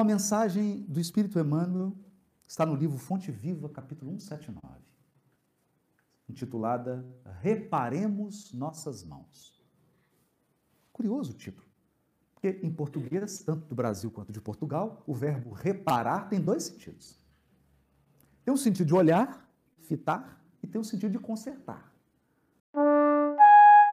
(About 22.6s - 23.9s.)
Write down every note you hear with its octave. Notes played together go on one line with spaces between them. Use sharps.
D4
G#5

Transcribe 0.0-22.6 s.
mensagem do Espírito Emmanuel, está no livro Fonte Viva, capítulo 179, intitulada Reparemos Nossas Mãos. Curioso o título, porque em português, tanto do Brasil quanto de Portugal, o verbo reparar tem dois sentidos. Tem o sentido de olhar, fitar, e tem o sentido de consertar